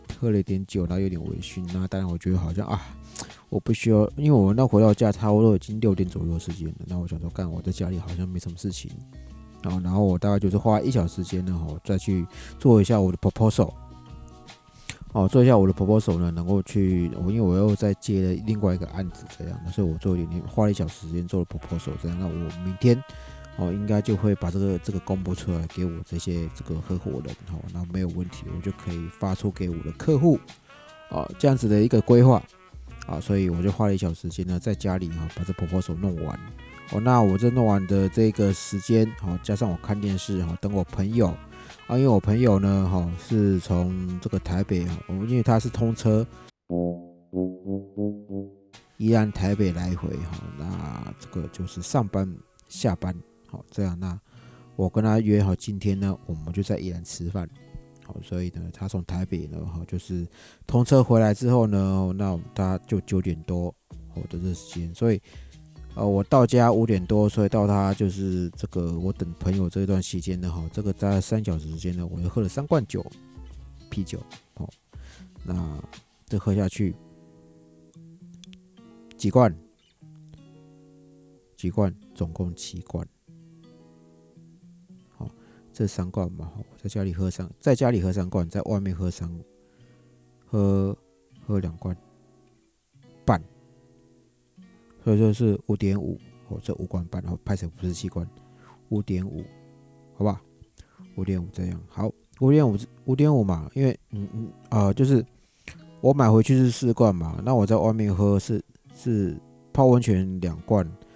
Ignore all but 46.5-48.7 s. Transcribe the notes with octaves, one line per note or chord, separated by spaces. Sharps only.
F2
F#2
G2
G#2
G2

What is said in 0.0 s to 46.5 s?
喝了一点酒，然后有点微醺。那当然，我觉得好像啊，我不需要，因为我那回到家差不多已经六点左右的时间了。那我想说，干我在家里好像没什么事情。然后，然后我大概就是花一小时间呢，哈，再去 做一下我的 proposal。哦，做一下我的 proposal 呢，能够去我，因为我又在接了另外一个案子这样的，所以我做一点点，花了一小时时间做了 proposal 这样。那我明天。哦，应该就会把这个这个公布出来给我这些这个合伙人，哦，那没有问题，我就可以发出给我的客户，啊，这样子的一个规划，啊，所以我就花了一小时间呢，在家里哈把这婆婆手弄完，哦，那我这弄完的这个时间，好，加上我看电视，哈，等我朋友，啊，因为我朋友呢，哈，是从这个台北，哈，因为他是通车，